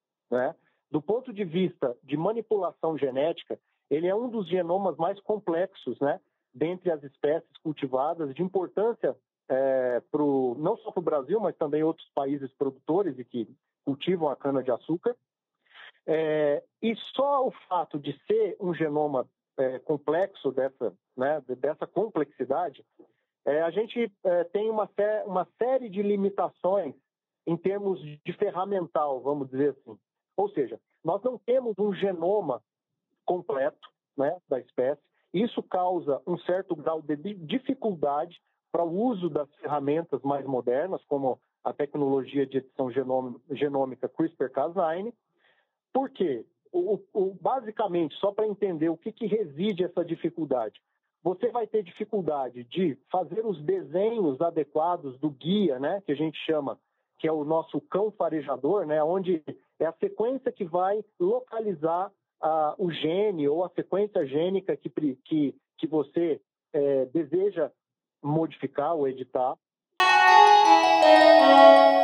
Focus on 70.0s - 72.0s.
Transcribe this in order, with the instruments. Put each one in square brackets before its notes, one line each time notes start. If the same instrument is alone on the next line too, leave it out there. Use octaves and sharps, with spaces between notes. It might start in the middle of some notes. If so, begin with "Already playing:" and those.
Already playing: [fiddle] F#4 [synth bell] A5
[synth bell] G#5
[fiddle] G#4 [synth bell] A5
[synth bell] G#5
[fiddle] E4 [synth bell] G#5
[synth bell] F#5
[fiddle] D#4 [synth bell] D#5
[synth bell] F#5
E5
[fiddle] C#4 [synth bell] F#5
[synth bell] E5
F#5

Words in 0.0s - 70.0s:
Né? Do ponto de vista de manipulação genética, ele é um dos genomas mais complexos, né, dentre as espécies cultivadas, de importância é, pro, não só para o Brasil, mas também outros países produtores e que cultivam a cana-de-açúcar. É, e só o fato de ser um genoma é, complexo dessa, né, dessa complexidade, é, a gente é, tem uma, uma série de limitações em termos de ferramental, vamos dizer assim. Ou seja, nós não temos um genoma completo né, da espécie. Isso causa um certo grau de dificuldade para o uso das ferramentas mais modernas, como a tecnologia de edição genômica CRISPR-Cas9. Por quê? o, o, basicamente, só para entender o que, que reside essa dificuldade, você vai ter dificuldade de fazer os desenhos adequados do guia, né, que a gente chama, que é o nosso cão farejador, né, onde é a sequência que vai localizar uh, o gene ou a sequência gênica que, que, que você é, deseja modificar ou editar.